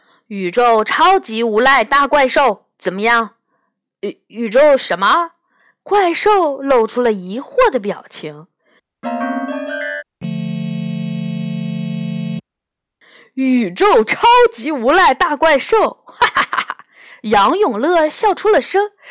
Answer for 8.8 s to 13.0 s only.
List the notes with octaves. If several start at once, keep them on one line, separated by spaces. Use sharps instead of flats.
A#3 B3 C#5 D#5 F5 A#5
C4 C#4 C#6 G6
C#4
D5 D#5 A5
D5 E5 F#6 G6
F#6 G#6 A6 B6 C7
D3 F3 A3